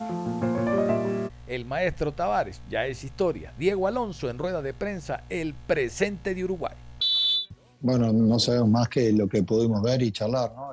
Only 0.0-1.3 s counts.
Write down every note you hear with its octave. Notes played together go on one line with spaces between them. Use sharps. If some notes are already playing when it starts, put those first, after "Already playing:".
Already playing: A3 F5
F3
A#2
A#2 C5
A#2 C#5
D5
G3
D#5
A#2 E5
G3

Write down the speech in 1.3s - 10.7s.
El maestro Tavares ya es historia. Diego Alonso en rueda de prensa, el presente de Uruguay. Bueno, no sabemos más que lo que pudimos ver y charlar, ¿no?